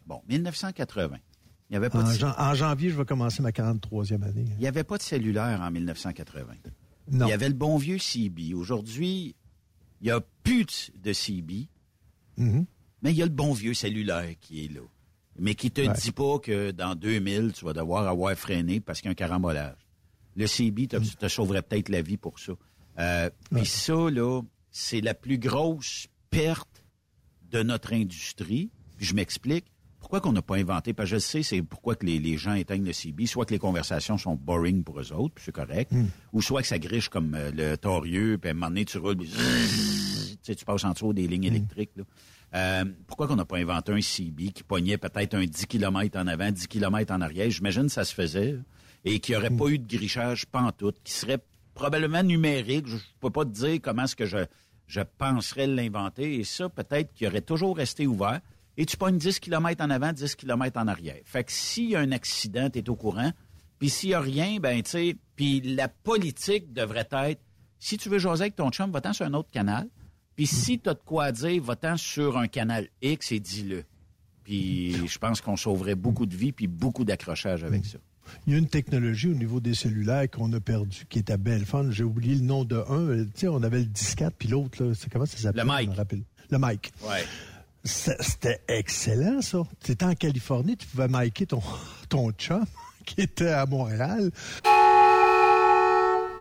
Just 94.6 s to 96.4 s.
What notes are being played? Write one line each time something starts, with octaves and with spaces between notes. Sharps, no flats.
F#4 A4 G#5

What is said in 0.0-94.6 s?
Bon, 1980. Il n'y avait, pas En, de- jan- en janvier, je vais commencer ma 43e année. il y avait pas de cellulaire en 1980. Non. Il y avait le bon vieux CB. Aujourd'hui, il n'y a plus de CB, Mhm. mais il y a le bon vieux cellulaire qui est là. Mais qui te Ouais. dit pas que dans 2000, tu vas devoir avoir freiné parce qu'il y a un carambolage. Le CB te, te sauverait peut-être la vie pour ça. Euh, Puis ça, là, c'est la plus grosse perte de notre industrie. Puis je m'explique. Pourquoi qu'on n'a pas inventé? Parce que je sais, c'est pourquoi que les, les gens éteignent le CB. Soit que les conversations sont boring pour eux autres, puis c'est correct. Ou soit que ça griche comme euh, le torieux, puis à un moment donné, tu roules, puis tu sais, tu passes en dessous des lignes électriques. Là. Euh, pourquoi qu'on n'a pas inventé un CB qui pognait peut-être un 10 km en avant, 10 km en arrière? J'imagine que ça se faisait. Et qu'il n'y aurait pas eu de grichage pantoute, qui serait probablement numérique. Je ne peux pas te dire comment est-ce que je, je penserais l'inventer. Et ça, peut-être qu'il aurait toujours resté ouvert. Et tu pognes 10 km en avant, 10 km en arrière. Fait que s'il y a un accident, tu au courant. Puis s'il y a rien, ben tu sais, puis la politique devrait être, si tu veux jaser avec ton chum, va-t'en sur un autre canal. Puis si tu as de quoi à dire, va-t'en sur un canal X et dis-le. Puis je pense qu'on sauverait beaucoup de vies puis beaucoup d'accrochages avec ça. Il y a une technologie au niveau des cellulaires qu'on a perdu qui était belle fun. J'ai oublié le nom de un. Euh, Tu sais, on avait le 14 puis l'autre, comment ça s'appelait? Le mic. Le mic. Ouais. C'était excellent, ça. Tu étais en Californie, tu pouvais micer ton, ton chum qui était à Montréal.